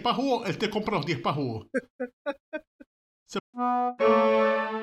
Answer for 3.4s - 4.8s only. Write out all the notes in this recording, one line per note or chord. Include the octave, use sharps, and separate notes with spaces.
B3
A3 A#3 A4 C#5
D5